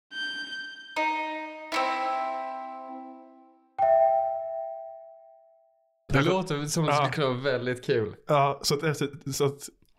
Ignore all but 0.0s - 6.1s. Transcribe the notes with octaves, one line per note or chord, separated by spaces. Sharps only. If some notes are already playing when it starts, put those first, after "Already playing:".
G6
D#4
C4 C#4 E4
E5 G5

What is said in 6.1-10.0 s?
Det Det- låter som att det Ja. skulle kunna vara väldigt kul. Ja, så att, efter, så att